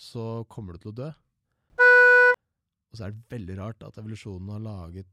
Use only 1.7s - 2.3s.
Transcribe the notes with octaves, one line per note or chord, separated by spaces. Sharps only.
B4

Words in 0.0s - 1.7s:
så kommer du til å dø.